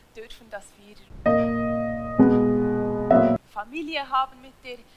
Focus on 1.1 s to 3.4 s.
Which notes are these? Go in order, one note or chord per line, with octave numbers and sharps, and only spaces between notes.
A#2 A#3 D#5
B2 G#3 B3
A#2 F#3 B3 E5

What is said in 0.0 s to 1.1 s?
dürfen, dass wir